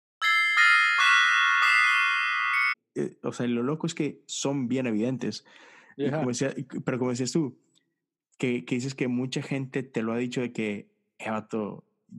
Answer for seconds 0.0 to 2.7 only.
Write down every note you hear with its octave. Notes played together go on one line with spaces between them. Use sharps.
E6 G#6 A6 C7 G7
D#6 F6 A6 A#6 C7 D#7
C#6 D6 F6 F#6 B6 E7
D6 D#6 B6 C7 E7
D#7 G7
C#7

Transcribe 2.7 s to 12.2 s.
eh, o sea, lo loco es que son bien evidentes. Yeah. Como decía, pero como decías tú, que, que, dices que mucha gente te lo ha dicho de que, Evato,